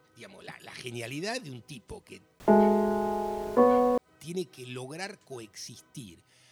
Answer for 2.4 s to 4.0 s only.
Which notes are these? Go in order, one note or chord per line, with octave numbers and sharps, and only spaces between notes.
G#3 F#4 A4 E5 A5
B3 C#5 F#5 C#6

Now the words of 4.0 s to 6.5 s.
tiene que lograr coexistir